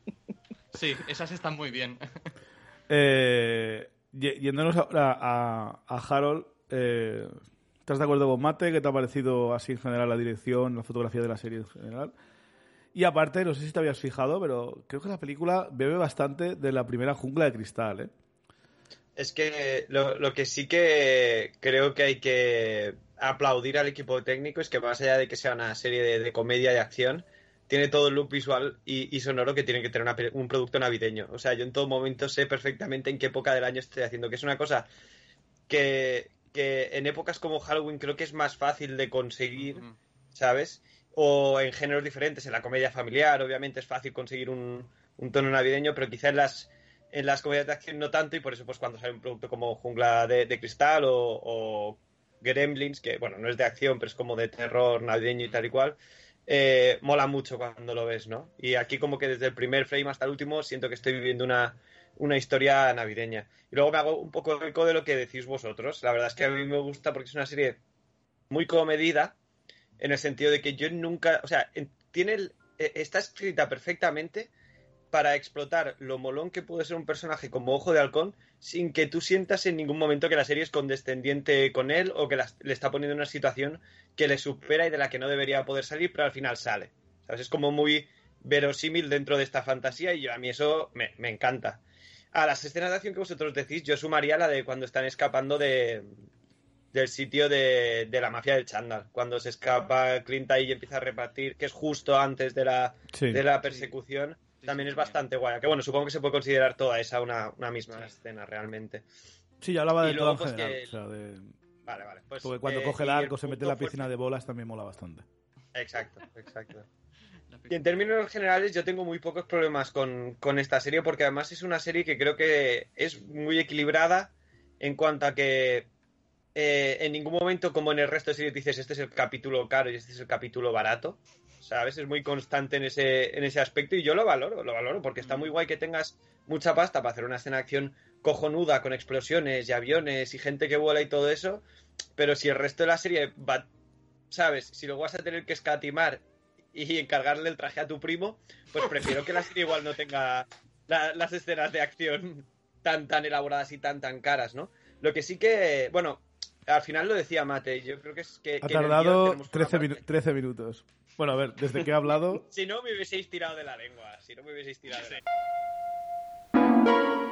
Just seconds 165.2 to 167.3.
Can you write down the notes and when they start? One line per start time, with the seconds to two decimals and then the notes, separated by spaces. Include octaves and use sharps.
165.27 F5
166.54 A#3 B3 C#4 D4 E4 B4
166.86 A#4 C#5 B5 C#6